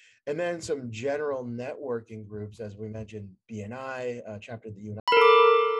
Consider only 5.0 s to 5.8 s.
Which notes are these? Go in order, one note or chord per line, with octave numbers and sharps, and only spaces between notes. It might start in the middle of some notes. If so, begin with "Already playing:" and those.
A4 A#4 B5 D6